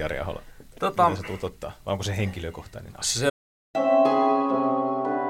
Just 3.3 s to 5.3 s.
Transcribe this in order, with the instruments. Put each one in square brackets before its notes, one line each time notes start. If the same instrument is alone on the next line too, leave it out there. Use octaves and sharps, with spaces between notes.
[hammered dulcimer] C4 C#4 G5 [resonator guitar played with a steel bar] E5
[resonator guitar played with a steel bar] G#4 [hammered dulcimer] B4
[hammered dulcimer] C3 A3
D3 B4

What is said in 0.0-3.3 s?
Jari Ahola? Tota- Mitä sä tulet ottaa? Vai onko se henkilökohtainen asia? Se